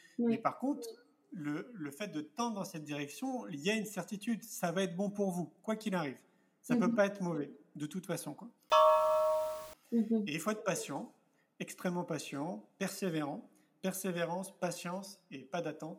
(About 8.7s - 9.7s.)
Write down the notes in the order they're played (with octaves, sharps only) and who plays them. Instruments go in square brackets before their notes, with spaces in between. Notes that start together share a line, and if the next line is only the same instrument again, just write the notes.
[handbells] D#5 A#5 C#6 D6 E6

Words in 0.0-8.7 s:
mais par contre le, le, fait de tendre dans cette direction il y a une certitude ça va être bon pour vous quoi qu'il arrive ça ne peut mhm. pas être mauvais de toute façon quoi